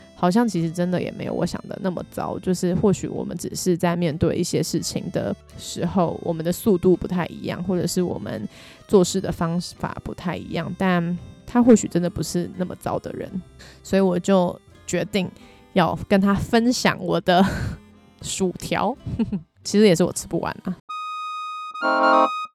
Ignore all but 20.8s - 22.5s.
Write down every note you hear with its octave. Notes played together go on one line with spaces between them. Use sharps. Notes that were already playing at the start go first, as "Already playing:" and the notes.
D#6
D#6
A3 C4 D#4 F6
F6
D#6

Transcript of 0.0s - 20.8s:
好像其实真的也没有我想的那么糟，就是或许我们只是在面对一些事情的时候，我们的速度不太一样，或者是我们做事的方法不太一样，但他或许真的不是那么糟的人，所以我就决定要跟他分享我的薯条，其实也是我吃不完啊。